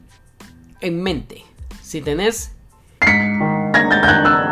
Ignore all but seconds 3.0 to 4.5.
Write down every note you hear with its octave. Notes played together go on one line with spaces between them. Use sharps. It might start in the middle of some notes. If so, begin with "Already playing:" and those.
C7
G#2 B6 C#7
D#3
A#3 G#6 A#6
G6 A6
G6
D#3 F#6 G#6
E6 F#6